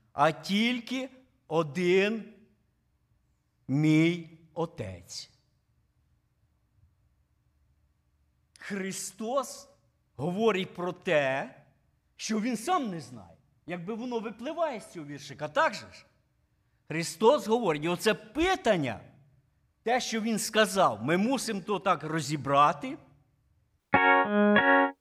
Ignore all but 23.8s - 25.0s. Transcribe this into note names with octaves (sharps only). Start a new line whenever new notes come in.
C#4 F#4 A#4 C#5
G#3
C#4 F#4 A#4 C#5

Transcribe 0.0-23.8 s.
а тільки один мій Отець. Христос говорить про те, що Він сам не знає, якби воно випливає з цього віршика, так же ж? Христос говорить, і оце питання, те, що Він сказав, ми мусимо то так розібрати.